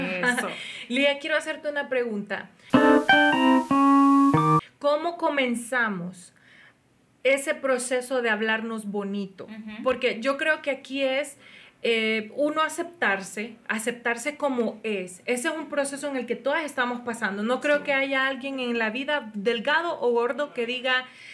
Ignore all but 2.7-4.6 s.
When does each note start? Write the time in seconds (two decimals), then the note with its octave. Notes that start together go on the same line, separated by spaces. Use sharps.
2.74 C4 D4 D#4 A4
3.09 D4 G5
3.32 C4 E4 A#5
3.71 C#4
4.34 D#3 D6